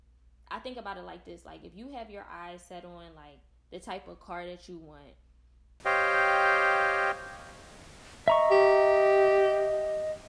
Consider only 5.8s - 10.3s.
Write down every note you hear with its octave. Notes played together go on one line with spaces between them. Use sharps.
G4 C5 C#5 D#5 F5 G5
D#5 E5 A#5 C#6
G4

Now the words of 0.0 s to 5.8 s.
i think about it like this like if you have your eyes set on like the type of car that you want